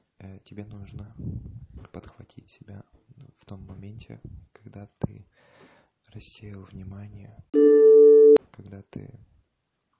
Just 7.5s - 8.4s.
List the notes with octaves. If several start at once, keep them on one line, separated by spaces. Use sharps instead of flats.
D4 A4